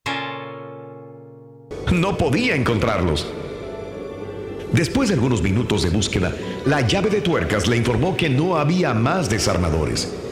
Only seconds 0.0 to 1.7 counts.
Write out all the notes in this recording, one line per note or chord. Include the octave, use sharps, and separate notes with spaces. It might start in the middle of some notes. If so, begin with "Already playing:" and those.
A#2 C#3 C#4 F4 A4 A#4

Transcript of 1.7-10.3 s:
No podía encontrarlos. Después de algunos minutos de búsqueda, la llave de tuercas le informó que no había más desarmadores.